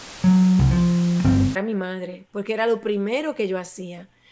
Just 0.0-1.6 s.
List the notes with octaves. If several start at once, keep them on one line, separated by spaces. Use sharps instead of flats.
F#3
C2
F3
G1 C4